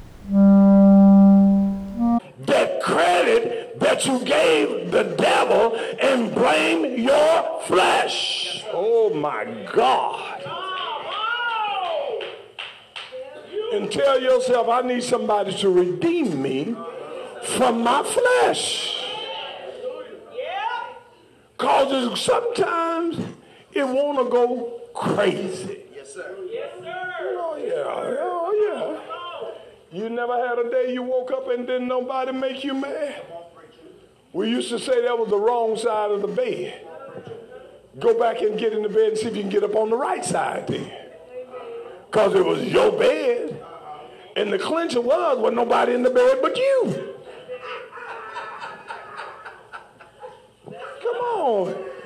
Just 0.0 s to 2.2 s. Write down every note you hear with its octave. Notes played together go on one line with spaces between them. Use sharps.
G3
A#3